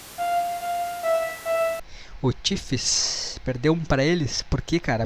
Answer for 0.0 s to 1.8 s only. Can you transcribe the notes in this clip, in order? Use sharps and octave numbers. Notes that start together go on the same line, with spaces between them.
F5
F5
E5
E5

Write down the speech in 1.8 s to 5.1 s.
O Chiefs perdeu um para eles. Por quê, cara?